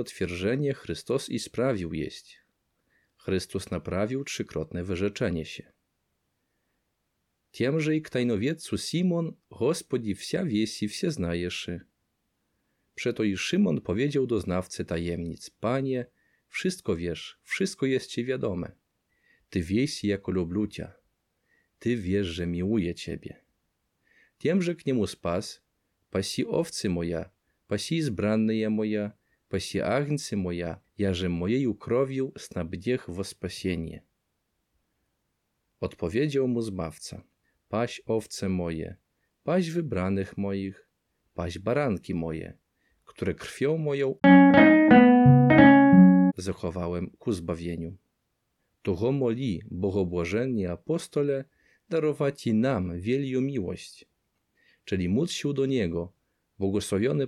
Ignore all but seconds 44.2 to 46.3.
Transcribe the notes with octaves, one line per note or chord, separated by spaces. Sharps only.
F#3 C#4
C#4
A3 D#4
A3 B3
C#3
D#4
A3 C#4
F#3